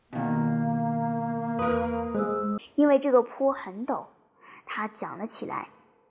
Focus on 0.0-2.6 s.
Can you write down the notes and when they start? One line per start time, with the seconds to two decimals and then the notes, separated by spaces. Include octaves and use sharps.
0.13 B2 D#3 A#3
1.59 E2 A#4 B4 D#6
2.15 G#3 C5 D#6 E6